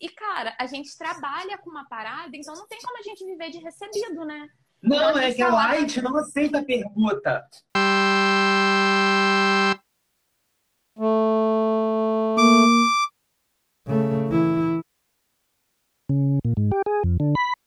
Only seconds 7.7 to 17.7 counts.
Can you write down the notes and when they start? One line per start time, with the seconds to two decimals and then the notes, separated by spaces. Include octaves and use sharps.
7.75 G3 G5 C6 E6
10.99 A3
12.38 A#3 D6
13.87 C#3 A3
14.28 E3 E4
16.09 C#3
16.45 A#2
16.57 G#2
16.72 G4
16.86 G#4
17.04 F2
17.20 D3
17.35 B5